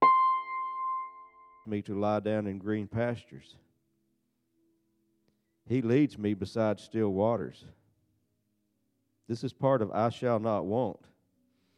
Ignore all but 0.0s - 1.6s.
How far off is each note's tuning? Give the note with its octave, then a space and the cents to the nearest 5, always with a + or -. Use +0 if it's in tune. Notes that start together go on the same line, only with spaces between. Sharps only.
C6 +0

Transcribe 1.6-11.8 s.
me to lie down in green pastures, He leads me beside still waters. This is part of I shall not want.